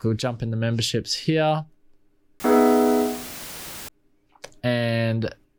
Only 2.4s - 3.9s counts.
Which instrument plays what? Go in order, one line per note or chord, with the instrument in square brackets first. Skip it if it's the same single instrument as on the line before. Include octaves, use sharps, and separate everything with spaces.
[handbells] B3 D#4 G#4 B4 E5